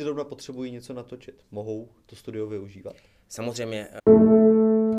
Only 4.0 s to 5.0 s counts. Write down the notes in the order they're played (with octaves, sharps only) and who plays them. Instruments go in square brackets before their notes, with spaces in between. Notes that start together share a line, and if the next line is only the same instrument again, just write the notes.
[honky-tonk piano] A3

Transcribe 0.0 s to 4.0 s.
zrovna potřebují něco natočit, mohou to studio využívat? Samozřejmě,